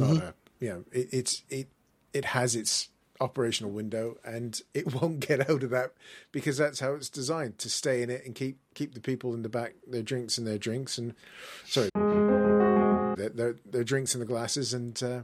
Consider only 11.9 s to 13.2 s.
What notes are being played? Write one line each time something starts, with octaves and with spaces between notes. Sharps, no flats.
G#3
G#3
C4
G#3
F#4
G#3
G#3